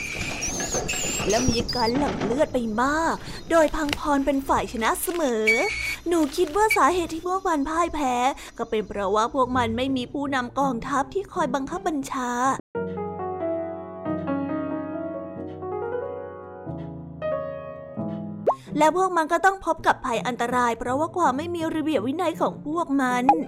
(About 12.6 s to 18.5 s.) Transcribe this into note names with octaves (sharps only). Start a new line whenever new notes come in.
F#2 E3 A#4
G#4
F#4
E4
F#2 E3 D#4
C#4
D#4
D#4
E4
C#5
F#2 D#3 F#3
F#4
G#4
A#4
B4
C#5
E2 C#3 E3
D#5
C#5
G#2 E3